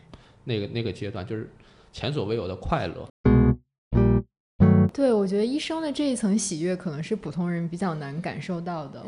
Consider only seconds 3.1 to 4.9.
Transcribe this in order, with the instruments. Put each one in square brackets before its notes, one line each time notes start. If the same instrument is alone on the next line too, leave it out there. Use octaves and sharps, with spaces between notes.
[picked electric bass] C2 B2 G#3
A#1 A#2 G3
G2 D#3 F#3 A3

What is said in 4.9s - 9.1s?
对，我觉得医生的这一层喜悦，可能是普通人比较难感受到的。